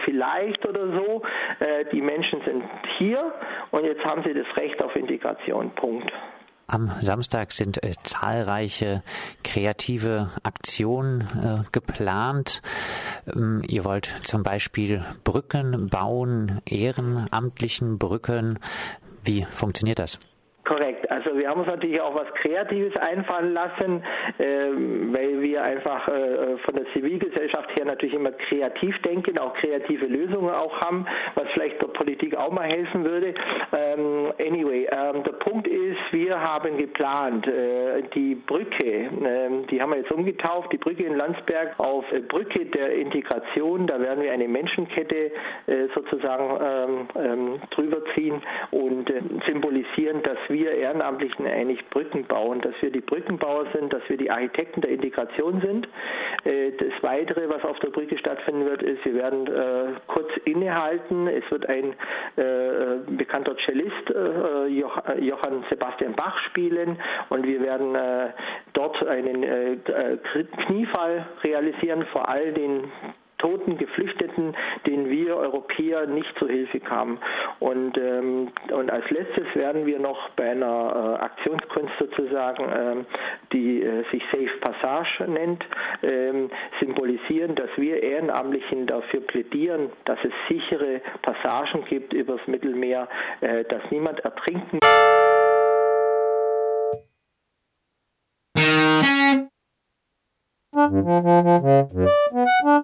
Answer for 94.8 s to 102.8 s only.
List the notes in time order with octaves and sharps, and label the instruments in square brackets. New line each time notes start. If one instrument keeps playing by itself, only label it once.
[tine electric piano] A4 D5 F5
[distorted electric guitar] D#3
C#4
[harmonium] D4
G2
F3
F3
F3
C#3
F#2
D5
B3
F#5
D4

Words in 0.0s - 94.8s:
vielleicht oder so. Äh, die Menschen sind hier und jetzt haben sie das Recht auf Integration. Punkt. Am Samstag sind äh, zahlreiche kreative Aktionen äh, geplant. Ähm, ihr wollt zum Beispiel Brücken bauen, ehrenamtlichen Brücken. Wie funktioniert das? Korrekt. Also wir haben uns natürlich auch was Kreatives einfallen lassen, ähm, weil wir einfach äh, von der Zivilgesellschaft her natürlich immer kreativ denken, auch kreative Lösungen auch haben, was vielleicht der Politik auch mal helfen würde. Ähm, anyway, ähm, der Punkt ist, wir haben geplant, äh, die Brücke, ähm, die haben wir jetzt umgetauft, die Brücke in Landsberg auf äh, Brücke der Integration. Da werden wir eine Menschenkette äh, sozusagen ähm, ähm, drüber ziehen und äh, symbolisieren, dass wir Ehrenamtlichen eigentlich Brücken bauen, dass wir die Brückenbauer sind, dass wir die Architekten der Integration sind. Äh, das Weitere, was auf der Brücke stattfinden wird, ist, wir werden äh, kurz innehalten. Es wird ein äh, bekannter Cellist, Johann Sebastian Bach, spielen und wir werden dort einen Kniefall realisieren vor all den toten Geflüchteten, denen wir Europäer nicht zur Hilfe kamen. Und, ähm, und als letztes werden wir noch bei einer äh, Aktionskunst sozusagen, ähm, die äh, sich Safe Passage nennt, ähm, symbolisieren, dass wir Ehrenamtlichen dafür plädieren, dass es sichere Passagen gibt übers Mittelmeer, äh, dass niemand ertrinken